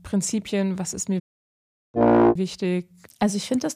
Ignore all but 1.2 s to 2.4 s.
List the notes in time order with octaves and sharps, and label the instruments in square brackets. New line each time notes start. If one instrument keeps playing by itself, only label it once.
[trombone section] A#1 A#2 [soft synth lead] F4